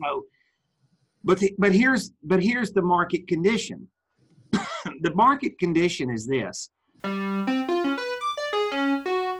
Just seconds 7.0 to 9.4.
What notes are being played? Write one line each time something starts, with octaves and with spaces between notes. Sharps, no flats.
G3
C4
F4
C#4
B4
D6
D5
G#4
C#4
F#4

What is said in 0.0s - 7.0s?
So, but the, but here's but here's the market condition. the market condition is this: